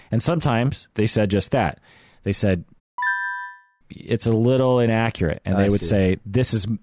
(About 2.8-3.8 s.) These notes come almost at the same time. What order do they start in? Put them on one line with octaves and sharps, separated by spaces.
B5 A6 G6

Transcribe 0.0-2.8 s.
And sometimes they said just that. They said